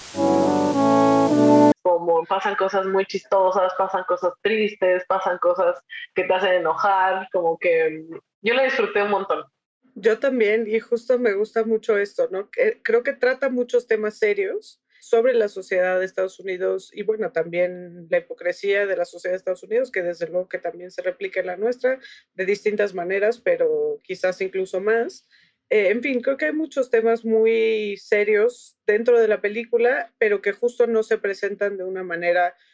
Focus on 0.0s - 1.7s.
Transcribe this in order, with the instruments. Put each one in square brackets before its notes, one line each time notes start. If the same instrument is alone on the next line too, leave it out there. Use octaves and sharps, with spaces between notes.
[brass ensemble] G2 D3 F#3 B3 C#4 E4
D4
A2 E3 A3 C#4
B2 A3 D4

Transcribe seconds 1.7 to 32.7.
Como pasan cosas muy chistosas, pasan cosas tristes, pasan cosas que te hacen enojar, como que yo la disfruté un montón. Yo también, y justo me gusta mucho esto, ¿no? Creo que trata muchos temas serios sobre la sociedad de Estados Unidos y bueno, también la hipocresía de la sociedad de Estados Unidos, que desde luego que también se replica en la nuestra de distintas maneras, pero quizás incluso más. Eh, en fin, creo que hay muchos temas muy serios dentro de la película, pero que justo no se presentan de una manera